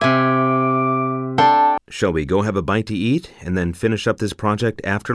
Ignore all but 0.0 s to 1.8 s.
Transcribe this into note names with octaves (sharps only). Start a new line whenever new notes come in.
C3 E5 G#5 D6
D4 A4 G5 A5 C6